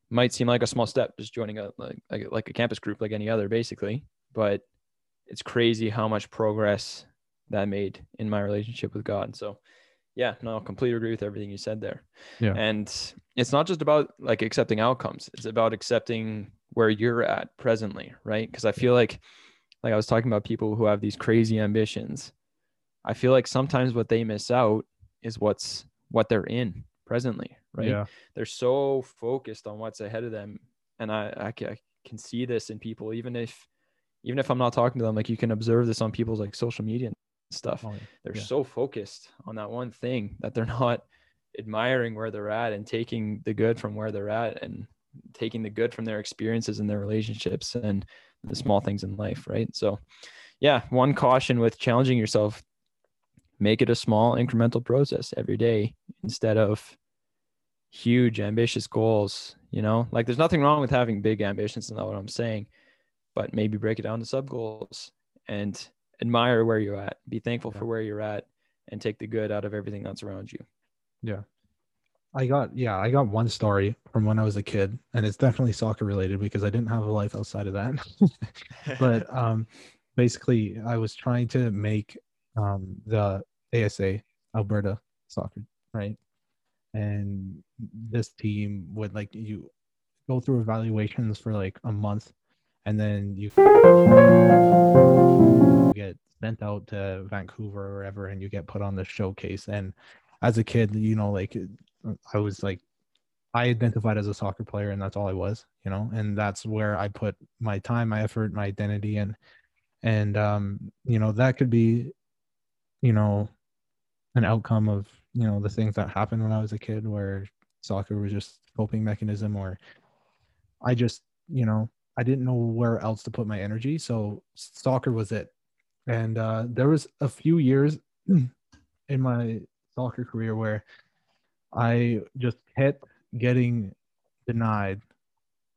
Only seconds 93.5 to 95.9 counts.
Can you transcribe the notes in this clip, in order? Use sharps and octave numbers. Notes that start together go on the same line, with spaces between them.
G4
G#4
A#4
F3 C5
A#2
C5
C#5
F3
F3 F5
F3 F5
C3 C5
F3 F4
A#2 E4
F3 C#4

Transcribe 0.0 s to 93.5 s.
might seem like a small step just joining a like, like a campus group like any other basically, but it's crazy how much progress that made in my relationship with God. So yeah, no, I completely agree with everything you said there. Yeah. And it's not just about like accepting outcomes. It's about accepting where you're at presently, right? Because I feel like like I was talking about people who have these crazy ambitions. I feel like sometimes what they miss out is what's what they're in presently, right? Yeah. They're so focused on what's ahead of them. And I, I, I can see this in people, even if even if I'm not talking to them, like you can observe this on people's like social media and stuff. Oh, They're yeah. so focused on that one thing that they're not admiring where they're at and taking the good from where they're at and taking the good from their experiences and their relationships and the small things in life, right? So, yeah, one caution with challenging yourself make it a small incremental process every day instead of huge ambitious goals, you know? Like there's nothing wrong with having big ambitions, not what I'm saying, but maybe break it down to sub goals and admire where you're at, be thankful Yeah. for where you're at and take the good out of everything that's around you. Yeah. I got yeah, I got one story from when I was a kid, and it's definitely soccer related because I didn't have a life outside of that. but um basically I was trying to make um the ASA Alberta soccer, right? And this team would like you go through evaluations for like a month and then you